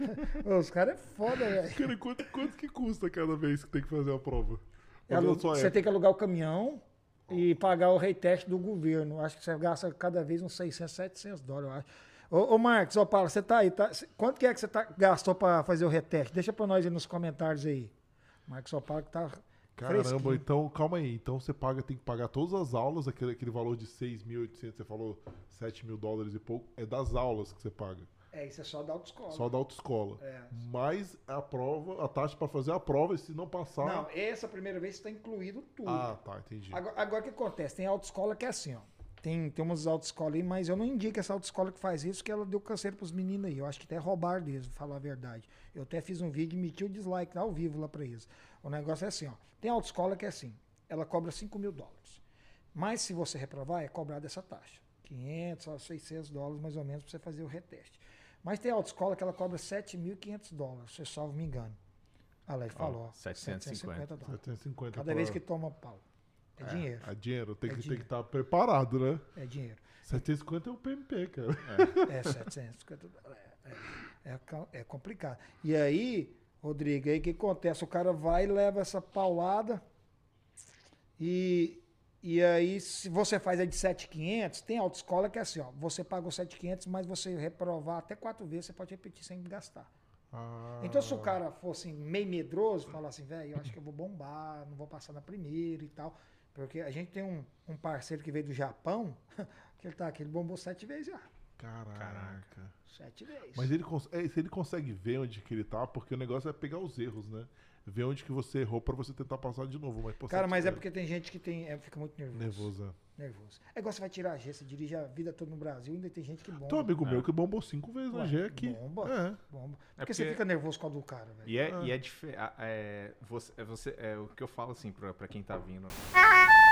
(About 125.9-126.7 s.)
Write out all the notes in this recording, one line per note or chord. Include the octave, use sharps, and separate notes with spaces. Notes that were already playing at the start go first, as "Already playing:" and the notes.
F#4
A4
F#4
A5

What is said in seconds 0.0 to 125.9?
Os caras é foda, velho. Quanto, quanto que custa cada vez que tem que fazer a prova? É alu- Você tem que alugar o caminhão e pagar o retest do governo. Acho que você gasta cada vez uns 600, 700 dólares, eu acho. Ô, ô Marcos, ô Paulo, você tá aí, tá? Quanto que é que você tá, gastou para fazer o reteste? Deixa para nós aí nos comentários aí. Marcos Ô Paulo que tá Caramba, fresquinho. então calma aí. Então você paga, tem que pagar todas as aulas, aquele, aquele valor de 6.800, você falou 7 mil dólares e pouco, é das aulas que você paga. É, isso é só da autoescola. Só da autoescola. É. Mais a prova, a taxa para fazer a prova, e se não passar. Não, essa primeira vez está incluído tudo. Ah, tá, entendi. Agora, agora o que acontece? Tem autoescola que é assim, ó. Tem, tem umas autoescolas aí, mas eu não indico essa autoescola que faz isso, que ela deu canseiro pros meninos aí. Eu acho que até roubaram deles, pra falar a verdade. Eu até fiz um vídeo e meti o dislike ao vivo lá pra eles. O negócio é assim, ó. Tem autoescola que é assim, ela cobra 5 mil dólares. Mas se você reprovar, é cobrada essa taxa. 500 a 600 dólares mais ou menos pra você fazer o reteste. Mas tem autoescola que ela cobra 7.500 dólares, se eu salvo me engano. Ah lá, ele falou. ó, 750 dólares. 750 Cada vez que toma pau. É, dinheiro. É dinheiro, tem É que dinheiro. estar preparado, né? É dinheiro. 750 é o PMP, cara. É 750 dólares. É, é, é é complicado. E aí, Rodrigo, aí o que acontece? O cara vai e leva essa paulada e, e aí se você faz a de 7,500, tem autoescola que é assim, ó, você pagou 7,500, mas você reprovar até quatro vezes, você pode repetir sem gastar. Ah, Então, se o cara fosse meio medroso, falar assim, velho, eu acho que eu vou bombar, não vou passar na primeira e tal. Porque a gente tem um, um parceiro que veio do Japão, que ele tá aqui, ele bombou sete vezes já. Caraca. Sete vezes. Mas ele, é, se ele consegue ver onde que ele tá, porque o negócio é pegar os erros, né? Ver onde que você errou pra você tentar passar de novo. Mas, pô, Cara, mas é 750 porque tem gente que tem, é, fica muito nervoso. Nervoso, Nervoso. É igual você vai tirar a G, você dirige a vida toda no Brasil, ainda tem gente que bomba. Tem um amigo É. meu que bombou cinco vezes Ué, G aqui. Bomba. É. bomba. Porque, porque- você fica nervoso com a do cara, velho. E é, e é diferente. É, você, é, você, é o que eu falo assim pra, pra quem tá vindo,